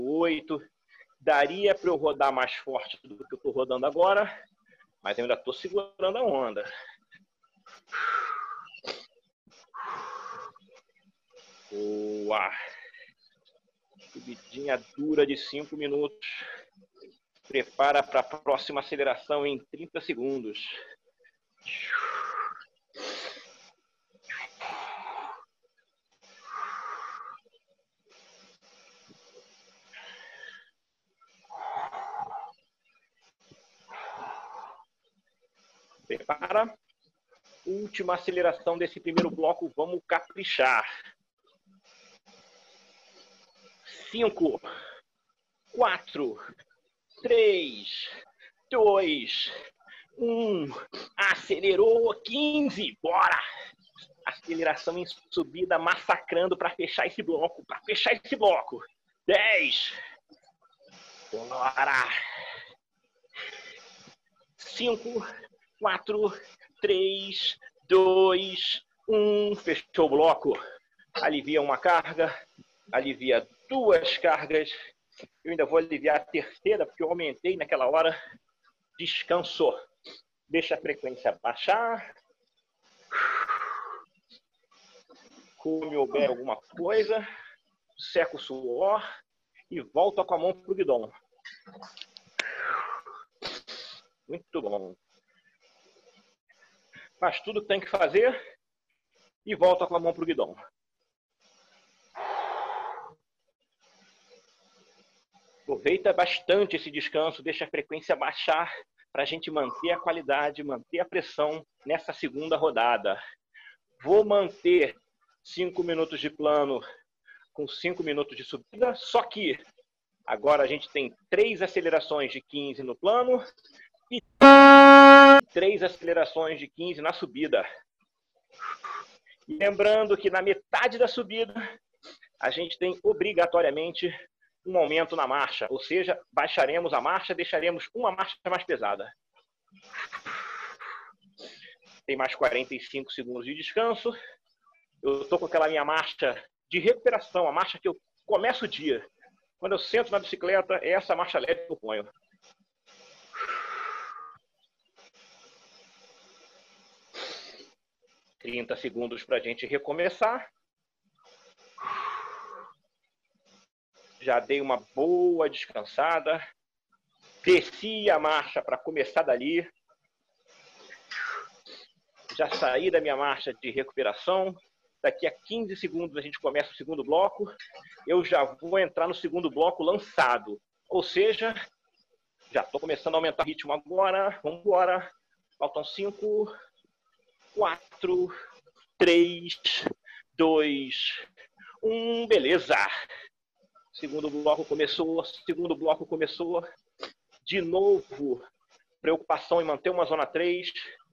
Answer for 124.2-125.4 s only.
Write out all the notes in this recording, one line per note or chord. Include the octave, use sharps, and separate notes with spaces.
C#4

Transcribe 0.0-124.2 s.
8. Daria para eu rodar mais forte do que eu estou rodando agora, mas eu ainda estou segurando a onda. Boa. Subidinha dura de 5 minutos. Prepara para a próxima aceleração em 30 segundos. Prepara. Última aceleração desse primeiro bloco. Vamos caprichar. Cinco, quatro, três, dois, um. Acelerou. 15. Bora! Aceleração em subida, massacrando para fechar esse bloco. Para fechar esse bloco. 10. Bora! 5, 4, 3, 2, 1. Fechou o bloco. Alivia uma carga. Alivia duas cargas. Eu ainda vou aliviar a terceira, porque eu aumentei naquela hora. Descansou. Deixa a frequência baixar. Come ou bebe alguma coisa. Seca o suor. E volta com a mão pro guidão. Muito bom. Faz tudo que tem que fazer e volta com a mão pro guidão. Aproveita bastante esse descanso, deixa a frequência baixar para a gente manter a qualidade, manter a pressão nessa segunda rodada. Vou manter cinco minutos de plano com cinco minutos de subida, só que agora a gente tem três acelerações de 15 no plano e